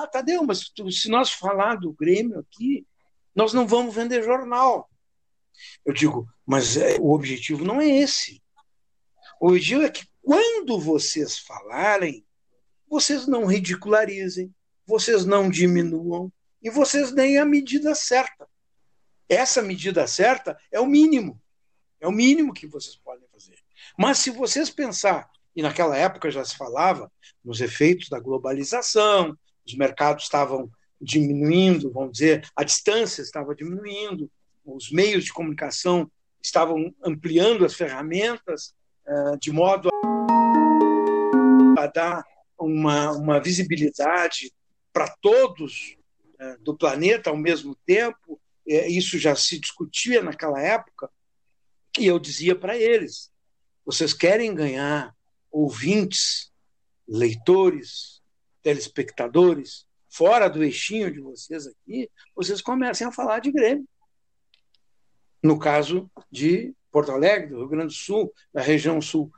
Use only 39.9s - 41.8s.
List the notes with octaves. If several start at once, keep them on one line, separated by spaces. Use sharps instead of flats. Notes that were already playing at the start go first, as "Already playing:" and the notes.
Already playing: G#4 G#5
A#3
A#3 A#5
D#4
G#4
G#4
C4
G#4